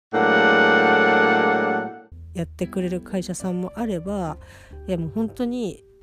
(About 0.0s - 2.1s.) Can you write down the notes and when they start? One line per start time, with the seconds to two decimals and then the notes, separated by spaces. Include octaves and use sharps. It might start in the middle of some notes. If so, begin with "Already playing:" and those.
0.14 A2 F#3 G#3 A#3 D4 F#5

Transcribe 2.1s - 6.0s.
うやってくれる会社さんもあればいやもう本当に